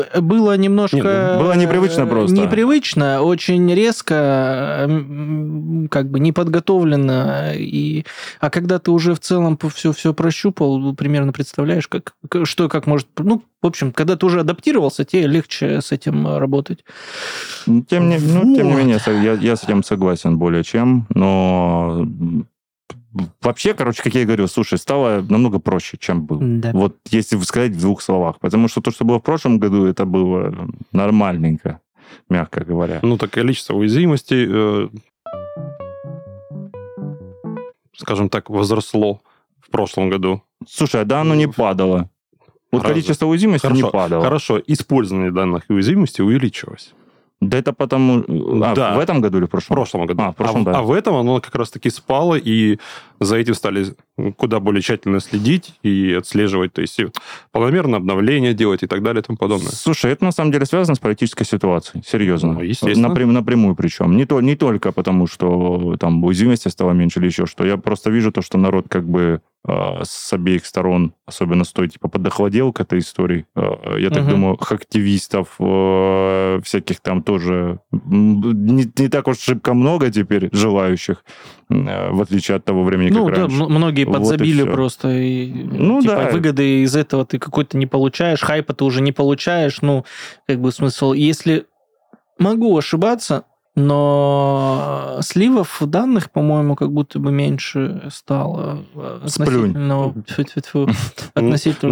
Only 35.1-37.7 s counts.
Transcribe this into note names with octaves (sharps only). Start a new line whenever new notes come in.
E5
F#2 D5
C#3 E3
F#2 C#5
C#3 E3
G2
D3 G3
G2 B4
D3 G3
F#2
E3 A3
B4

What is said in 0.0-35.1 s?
было немножко... Не, ну, было непривычно просто. Непривычно, очень резко, как бы неподготовленно. И... А когда ты уже в целом все, все прощупал, ну, примерно представляешь, как, что как может... Ну, в общем, когда ты уже адаптировался, тебе легче с этим работать. Тем не, ну, тем не менее, я, я с этим согласен более чем, но вообще, короче, как я и говорю, слушай, стало намного проще, чем было. Да. Вот если сказать в двух словах. Потому что то, что было в прошлом году, это было нормальненько, мягко говоря. Ну, так количество уязвимостей, э,